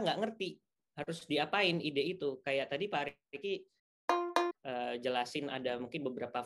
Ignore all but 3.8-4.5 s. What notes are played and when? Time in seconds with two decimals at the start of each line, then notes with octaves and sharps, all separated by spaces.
4.09 F4
4.36 F4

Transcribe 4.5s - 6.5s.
uh, jelasin ada mungkin beberapa